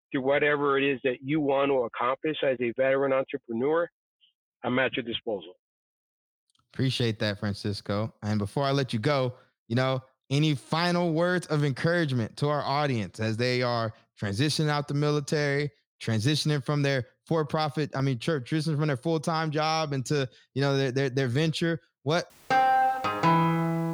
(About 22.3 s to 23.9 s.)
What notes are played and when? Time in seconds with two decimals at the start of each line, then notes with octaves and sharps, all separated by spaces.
22.50 C4
23.04 G#2
23.23 E3